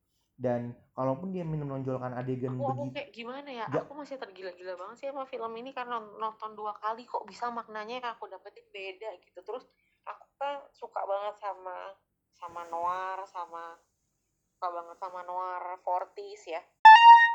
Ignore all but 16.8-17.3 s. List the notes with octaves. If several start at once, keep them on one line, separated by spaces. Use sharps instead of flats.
A5
A#5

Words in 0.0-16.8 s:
dan kalaupun dia menonjolkan adegan aku aku begitu kayak gimana ya? Nggak. aku masih tergila-gila banget sih sama film ini karena nonton dua kali kok bisa maknanya yang aku dapetin beda gitu. Terus aku kan suka banget sama sama noir sama suka banget sama noir 40s ya.